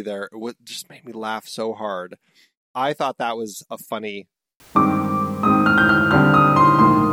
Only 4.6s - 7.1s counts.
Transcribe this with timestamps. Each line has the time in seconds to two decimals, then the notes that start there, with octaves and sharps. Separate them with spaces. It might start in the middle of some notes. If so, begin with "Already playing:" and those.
4.75 G2 D#3 G#3 C4 D6
5.43 G#2 D#3 G#3 C4 D#6
5.66 F6
5.78 G6
5.89 F6
6.11 D#2 D3 G3 C4 F6
6.34 D#6
6.56 C6
6.79 A#1 G#2 D#3 A#3 C6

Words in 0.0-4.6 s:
There, it just made me laugh so hard. I thought that was a funny